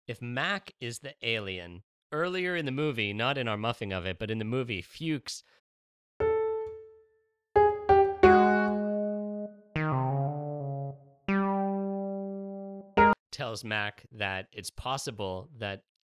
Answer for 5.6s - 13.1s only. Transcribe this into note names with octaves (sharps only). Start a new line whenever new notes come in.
A4
G#4
G4
G#3 F#4
D#3
C3
C#3
D3
C#3
G3
G#3 A#4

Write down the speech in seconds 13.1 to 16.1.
tells Mac that it's possible that